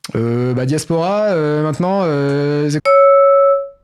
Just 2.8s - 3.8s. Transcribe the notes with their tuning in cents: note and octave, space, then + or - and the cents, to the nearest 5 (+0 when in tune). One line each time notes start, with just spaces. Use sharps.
C#5 +0 E6 -5